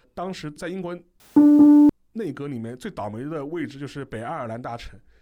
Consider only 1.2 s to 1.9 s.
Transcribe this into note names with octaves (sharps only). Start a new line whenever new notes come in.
D4
D4